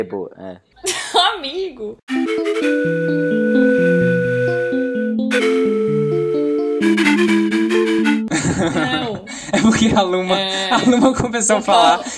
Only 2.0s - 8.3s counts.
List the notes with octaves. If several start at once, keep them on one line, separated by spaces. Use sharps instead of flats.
C4
E4
A4
E4
G#4
A4
D4 B4
E3
D4
A3
C4
F3
B2
B2
F4
C4
A3
C4
B4
F4 A4
G#3
D3
F4
D4
F4
G#3 E4
E4
G#3 D4
F4
G#3 E4
A3 E4
F4 A4
E4
A3
D4